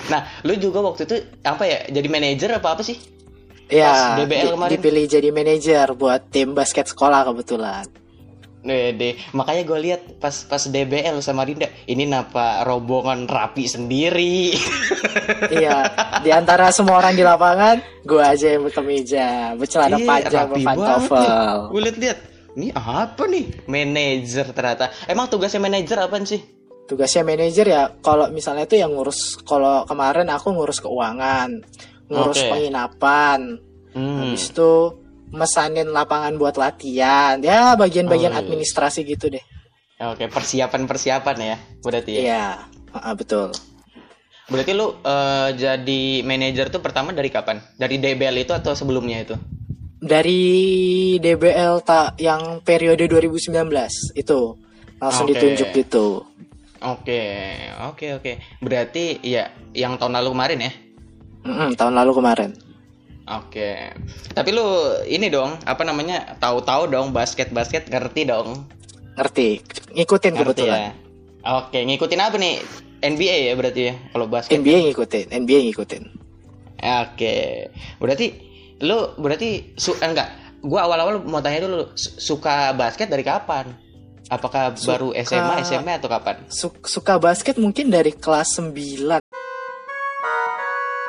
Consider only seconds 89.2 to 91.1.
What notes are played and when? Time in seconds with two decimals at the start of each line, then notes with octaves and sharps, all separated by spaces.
89.33 B4 C5
89.88 C#5 C#6
90.23 A#4 D#5 F#5 B5
90.58 B4 C#5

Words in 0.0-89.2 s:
Nah, lu juga waktu itu apa ya? Jadi manajer apa apa sih? Ya, Pas DBL kemarin. dipilih jadi manajer buat tim basket sekolah kebetulan. Dede, makanya gue lihat pas pas DBL sama Rinda, ini napa rombongan rapi sendiri. iya, di antara semua orang di lapangan, gue aja yang berkemeja, bercelana Iya, panjang, rapi berpantofel. Gue liat-liat, ini apa nih? Manajer ternyata. Emang tugasnya manajer apa sih? Tugasnya manajer ya, kalau misalnya itu yang ngurus, kalau kemarin aku ngurus keuangan, ngurus Oke. penginapan, Hmm. habis itu mesanin lapangan buat latihan, ya bagian-bagian Oh, iya. administrasi gitu deh. Oke, persiapan-persiapan ya, berarti ya. Iya, ha-ha, betul. Berarti lu eh, jadi manajer tuh pertama dari kapan? Dari DBL itu atau sebelumnya itu? Dari DBL tak yang periode 2019 itu langsung Oke. ditunjuk gitu. Oke, oke, oke. Berarti ya yang tahun lalu kemarin ya? Mm-mm, tahun lalu kemarin. Oke. Tapi lu ini dong, apa namanya? Tahu-tahu dong basket-basket ngerti dong. Ngerti, ngikutin Ngerti kebetulan. ya. Oke, ngikutin apa nih? NBA ya berarti ya kalau basket. NBA ngikutin, NBA ngikutin. Oke. Berarti lu berarti su eh, enggak. Gua awal-awal mau tanya dulu su- suka basket dari kapan? Apakah baru SMA, SMA atau kapan? Su- suka basket mungkin dari kelas 9